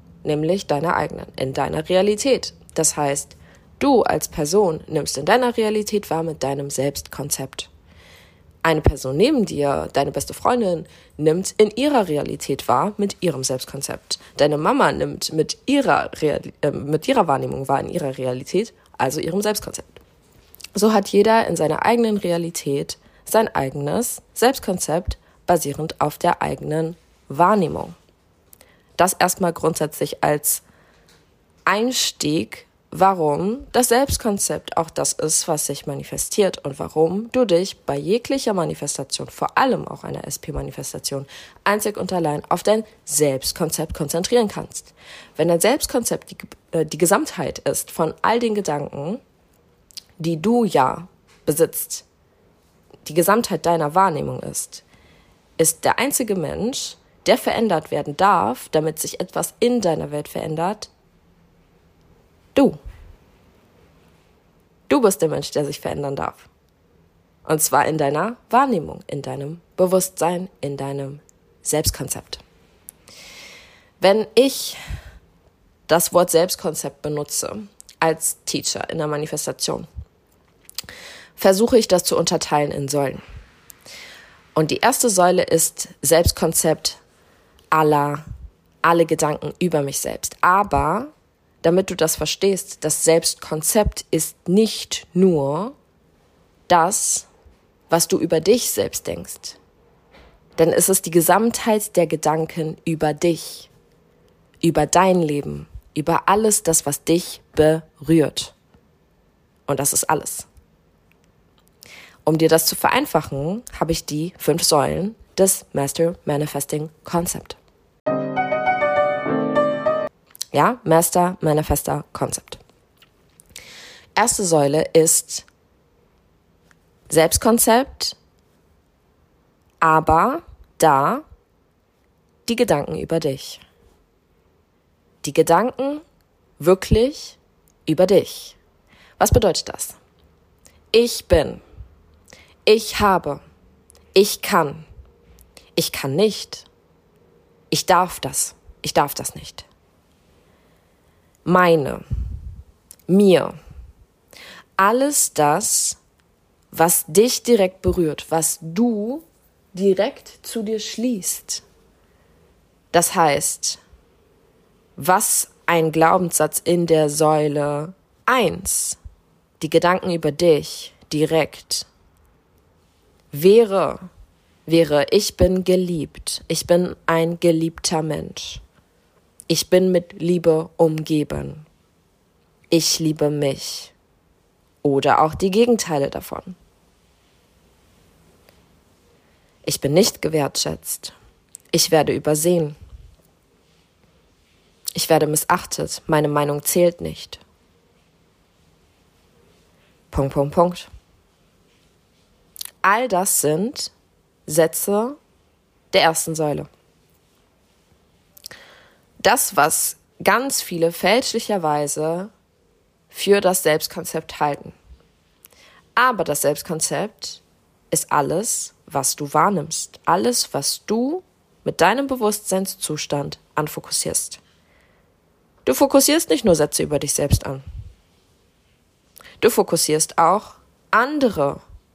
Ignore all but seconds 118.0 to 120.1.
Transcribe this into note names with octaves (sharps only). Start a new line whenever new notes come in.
D3 G3 C4 D#5
F#5
D#5
F#5
D5
D5
D#3 A3 C4
D5
D#5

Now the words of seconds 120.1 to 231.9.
Ja, Master Manifester Concept. Erste Säule ist Selbstkonzept, aber da die Gedanken über dich. Die Gedanken wirklich über dich. Was bedeutet das? Ich bin. Ich habe. Ich kann. Ich kann nicht. Ich darf das. Ich darf das nicht. Meine. Mir. Alles das, was dich direkt berührt, was du direkt zu dir schließt. Das heißt, was ein Glaubenssatz in der Säule 1, die Gedanken über dich direkt, wäre, wäre, ich bin geliebt, ich bin ein geliebter Mensch, ich bin mit Liebe umgeben, ich liebe mich oder auch die Gegenteile davon. Ich bin nicht gewertschätzt. Ich werde übersehen. Ich werde missachtet. Meine Meinung zählt nicht. Punkt, Punkt, Punkt. All das sind Sätze der ersten Säule. Das, was ganz viele fälschlicherweise für das Selbstkonzept halten. Aber das Selbstkonzept ist alles, was du wahrnimmst, alles, was du mit deinem Bewusstseinszustand anfokussierst. Du fokussierst nicht nur Sätze über dich selbst an. Du fokussierst auch andere